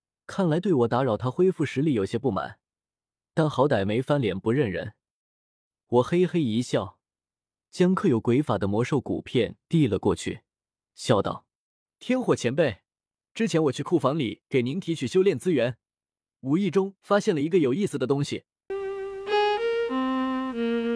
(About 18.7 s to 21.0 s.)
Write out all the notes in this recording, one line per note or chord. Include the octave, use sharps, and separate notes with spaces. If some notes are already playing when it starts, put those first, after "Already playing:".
Already playing: G4
G#4
A#4
C4
A#3